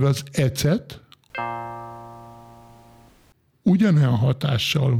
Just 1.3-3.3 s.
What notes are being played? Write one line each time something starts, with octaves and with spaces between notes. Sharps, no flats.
A#2 C5